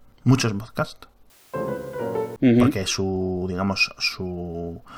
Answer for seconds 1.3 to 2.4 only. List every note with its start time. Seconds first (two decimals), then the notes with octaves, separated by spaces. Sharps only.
1.54 C#2 C3 E3 A3 C#4 C5
1.68 B4
1.93 B4
1.99 A#2 F#3 A#3 C#4 A#4
2.15 A4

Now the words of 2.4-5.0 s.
porque su, digamos, su,